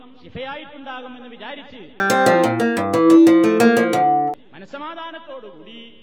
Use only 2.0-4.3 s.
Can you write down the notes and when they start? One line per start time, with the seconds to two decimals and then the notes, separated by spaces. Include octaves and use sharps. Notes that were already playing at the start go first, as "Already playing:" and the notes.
Already playing: G3
2.10 C4
2.26 F3
2.44 A#2
2.60 A#3
2.77 G2
2.94 E3
3.10 D4
3.27 F3
3.44 A3
3.60 A#3
3.77 F3
3.93 D3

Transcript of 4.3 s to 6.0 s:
മനസമാധാനത്തോടുകൂടി